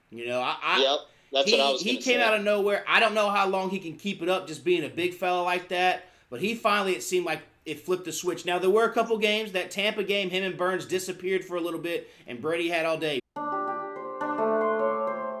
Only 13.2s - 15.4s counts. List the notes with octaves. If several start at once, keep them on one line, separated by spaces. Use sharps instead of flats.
D4
G4
G4
C5
D4
A3
C6
C#5
C5